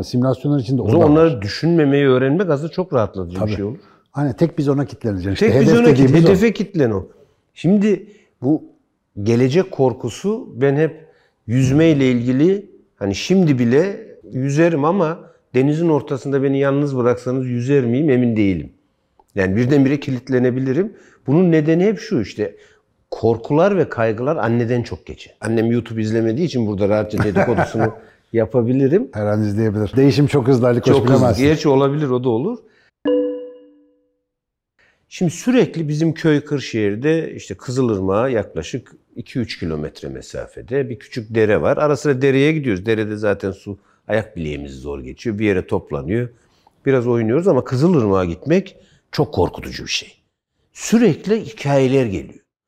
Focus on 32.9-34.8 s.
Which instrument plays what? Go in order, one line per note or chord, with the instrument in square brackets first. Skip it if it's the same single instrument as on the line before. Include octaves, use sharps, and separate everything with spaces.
[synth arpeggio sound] D4 B4